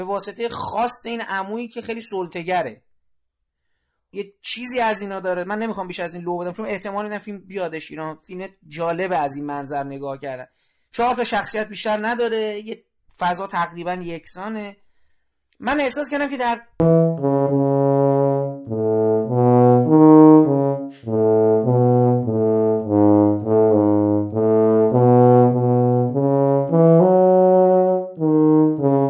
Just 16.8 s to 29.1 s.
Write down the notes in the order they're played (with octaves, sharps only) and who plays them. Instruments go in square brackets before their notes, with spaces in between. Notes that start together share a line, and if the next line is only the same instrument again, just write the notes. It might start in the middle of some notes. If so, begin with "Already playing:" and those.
Already playing: [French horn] E3
C#3
C#3
A2
B2
D#3
C#3
A2
B2
A2
G#2
A2
G#2
A2
B2
B2
C#3
E3
F#3
D#3
C#3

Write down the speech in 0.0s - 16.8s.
به واسطه خواست این عمویی که خیلی سلطگره یه چیزی از اینا داره. من نمی‌خوام بیش از این لو بدم چون احتمال این فیلم بیادش اینا فیلم جالبه از این منظر نگاه کردن. چهار تا شخصیت بیشتر نداره. یه فضا تقریبا یکسانه. من احساس کردم که در